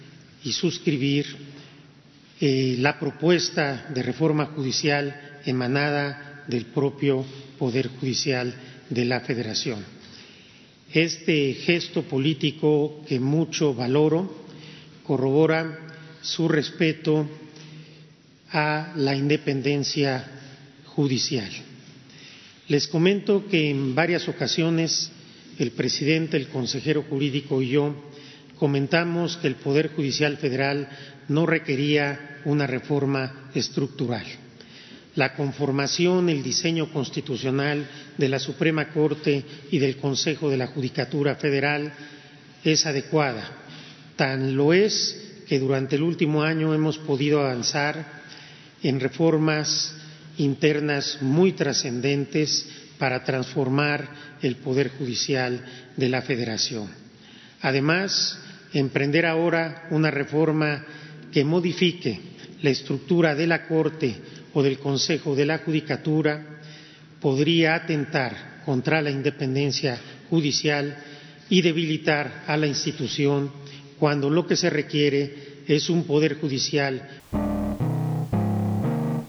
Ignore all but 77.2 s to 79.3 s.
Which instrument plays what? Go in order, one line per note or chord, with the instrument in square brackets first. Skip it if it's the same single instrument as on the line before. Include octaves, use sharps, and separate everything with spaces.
[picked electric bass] D1 G#3 D4
B2 D#3
G#2 F3 G#3
C3 D#3 G#3 A#3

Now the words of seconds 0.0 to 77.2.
y suscribir eh, la propuesta de reforma judicial emanada del propio Poder Judicial de la Federación. Este gesto político que mucho valoro corrobora su respeto a la independencia judicial. Les comento que en varias ocasiones el presidente, el consejero jurídico y yo comentamos que el Poder Judicial Federal no requería una reforma estructural. La conformación, el diseño constitucional de la Suprema Corte y del Consejo de la Judicatura Federal es adecuada. Tan lo es que durante el último año hemos podido avanzar en reformas internas muy trascendentes para transformar el Poder Judicial de la Federación. Además, emprender ahora una reforma que modifique la estructura de la Corte o del Consejo de la Judicatura podría atentar contra la independencia judicial y debilitar a la institución cuando lo que se requiere es un poder judicial